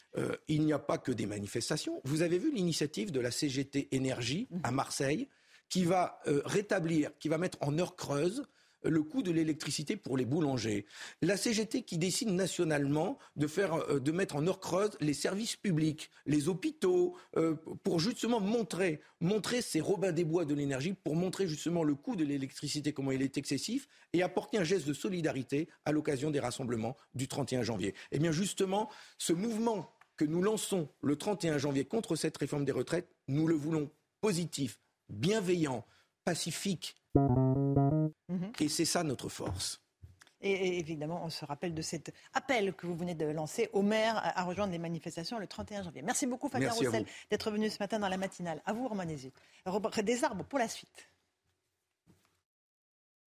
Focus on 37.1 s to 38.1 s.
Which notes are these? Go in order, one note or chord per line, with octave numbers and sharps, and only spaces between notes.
C#3
B2
C3
C#3
C#3
D#3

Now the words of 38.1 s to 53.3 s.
Mhm. et c'est ça notre force. Et, évidemment, on se rappelle de cet appel que vous venez de lancer aux maires à, rejoindre les manifestations le 31 janvier. Merci beaucoup, Fabien Merci Roussel, d'être venu ce matin dans la matinale. À vous. Robert Des arbres pour la suite.